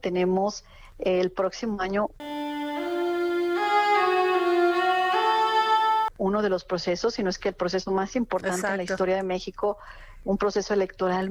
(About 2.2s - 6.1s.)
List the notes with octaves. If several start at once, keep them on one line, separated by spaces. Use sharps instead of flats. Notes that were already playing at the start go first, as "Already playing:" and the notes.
Already playing: D4
F4
G#4
F#4
F4
F#4
A4